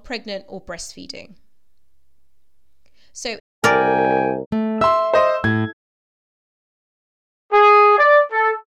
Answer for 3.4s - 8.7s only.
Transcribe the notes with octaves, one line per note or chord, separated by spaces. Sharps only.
C2 A#4 D5 G5 G#5
A3
E5 C6 E6
C5 D#5
A2 G#6
G#4
D5
A4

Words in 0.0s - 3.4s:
pregnant or breastfeeding. So